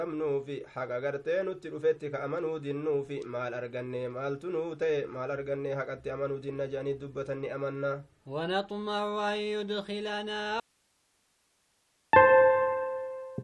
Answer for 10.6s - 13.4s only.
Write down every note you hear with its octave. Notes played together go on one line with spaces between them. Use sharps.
C5 A5